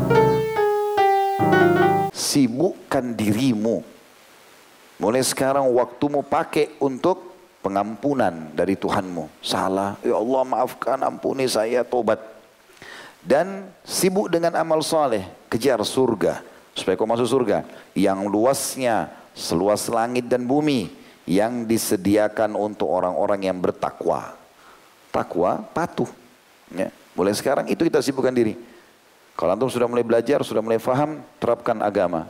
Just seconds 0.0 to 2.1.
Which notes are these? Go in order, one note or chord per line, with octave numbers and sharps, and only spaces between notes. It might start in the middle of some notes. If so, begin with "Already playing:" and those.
Already playing: C#2 C3 D#3 F#3
A#4
A4
G#4
G4
G#2 D#3 F#3 G4
F#4
F4
F#4
G4